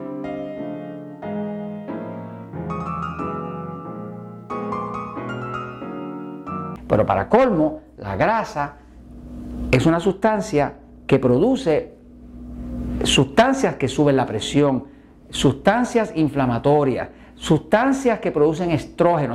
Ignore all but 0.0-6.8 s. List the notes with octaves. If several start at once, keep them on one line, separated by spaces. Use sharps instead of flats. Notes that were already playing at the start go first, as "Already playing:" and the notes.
Already playing: D3 G3 C4 E4
D#5 F5
C#3 F3 A3 D4
G#2 E3 G#3 D#5 F5
A2 F3 A#3 C#4 E4
E2 C#3 F3 G#3
C#6 D#6
D#6
D6 E6
D#6 F6
F#2 C#3 E3 G#3 B3 D6 E6
A#2 F3 G#3
A#2 F3 G#3 B3 C#6 D#6
C6 D6
C#6 D#6
B2 G#3 C#4 E4
F6
E6
D#6 F6
D3 F#3 A#3 C#4
F#2 D#3 F#3 A#3 D6 E6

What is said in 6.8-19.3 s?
Pero para colmo, la grasa es una sustancia que produce sustancias que suben la presión, sustancias inflamatorias, sustancias que producen estrógeno.